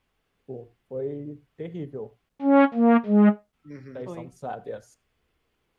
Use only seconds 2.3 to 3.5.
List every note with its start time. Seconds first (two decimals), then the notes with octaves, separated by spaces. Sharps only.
2.42 C#4
2.74 A#3
3.06 G#3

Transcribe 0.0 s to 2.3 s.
Pô, foi terrível.